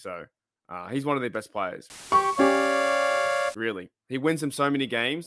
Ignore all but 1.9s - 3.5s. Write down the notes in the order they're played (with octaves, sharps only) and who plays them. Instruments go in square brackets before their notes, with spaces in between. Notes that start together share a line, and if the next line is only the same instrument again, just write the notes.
[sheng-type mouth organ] G4 [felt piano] C#6
[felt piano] C#4 G4 [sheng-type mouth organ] C#5 D5 F5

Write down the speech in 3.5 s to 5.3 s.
Really, he wins them so many games.